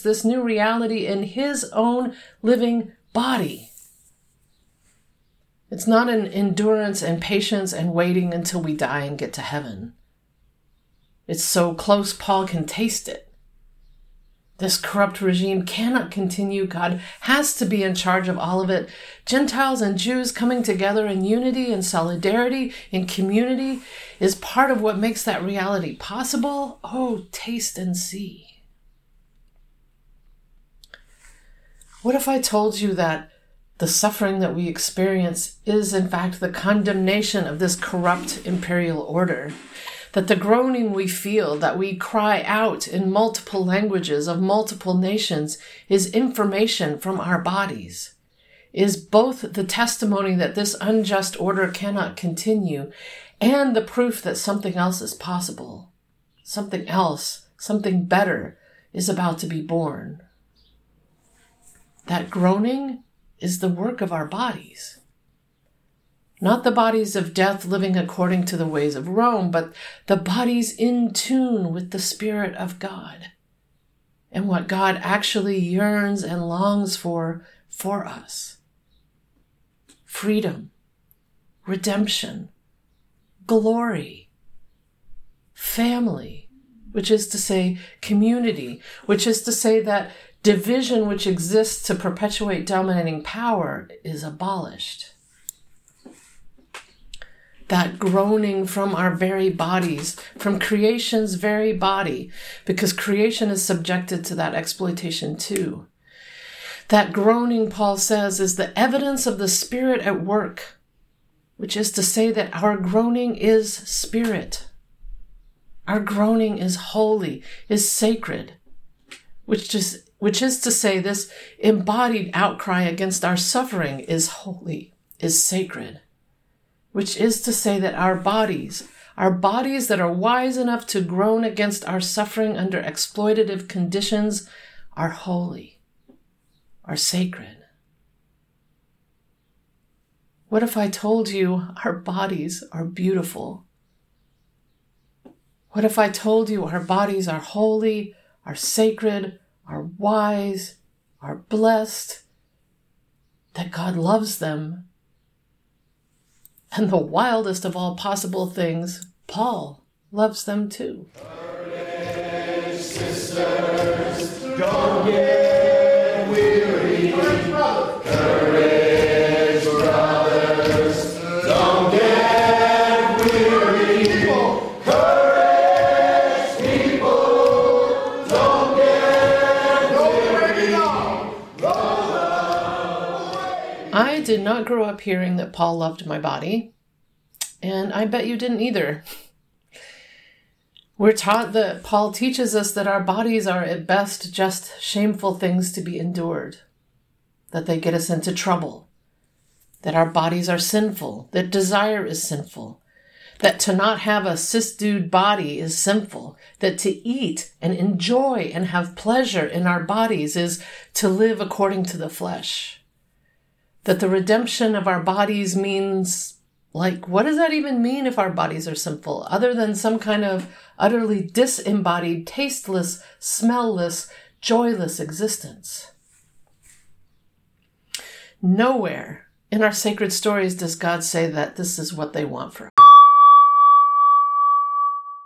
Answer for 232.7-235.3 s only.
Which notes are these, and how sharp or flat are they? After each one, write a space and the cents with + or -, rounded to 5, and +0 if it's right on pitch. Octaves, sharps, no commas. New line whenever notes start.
D6 -40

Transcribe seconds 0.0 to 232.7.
this new reality in his own living body. It's not an endurance and patience and waiting until we die and get to heaven. It's so close Paul can taste it. This corrupt regime cannot continue. God has to be in charge of all of it. Gentiles and Jews coming together in unity and solidarity in community is part of what makes that reality possible. Oh, taste and see. What if I told you that the suffering that we experience is, in fact, the condemnation of this corrupt imperial order? That the groaning we feel, that we cry out in multiple languages of multiple nations, is information from our bodies, is both the testimony that this unjust order cannot continue and the proof that something else is possible. Something else, something better is about to be born. That groaning is the work of our bodies not the bodies of death living according to the ways of Rome, but the bodies in tune with the Spirit of God and what God actually yearns and longs for for us. Freedom, redemption, glory, family, which is to say community, which is to say that division which exists to perpetuate dominating power is abolished that groaning from our very bodies, from creation's very body, because creation is subjected to that exploitation too. That groaning, Paul says, is the evidence of the Spirit at work, which is to say that our groaning is spirit. Our groaning is holy, is sacred, which is, which is to say, this embodied outcry against our suffering is holy, is sacred which is to say that our bodies, our bodies that are wise enough to groan against our suffering under exploitative conditions, are holy, are sacred. What if I told you our bodies are beautiful? What if I told you our bodies are holy, are sacred, are wise, are blessed, that God loves them and the wildest of all possible things, Paul loves them too. Sisters, don't get weary. Did not grow up hearing that Paul loved my body. And I bet you didn't either. We're taught that Paul teaches us that our bodies are at best just shameful things to be endured, that they get us into trouble, that our bodies are sinful, that desire is sinful, that to not have a cisdued body is sinful, that to eat and enjoy and have pleasure in our bodies is to live according to the flesh, that the redemption of our bodies means like, what does that even mean if our bodies are sinful, other than some kind of utterly disembodied, tasteless, smellless, joyless existence? Nowhere in our sacred stories does God say that this is what they want for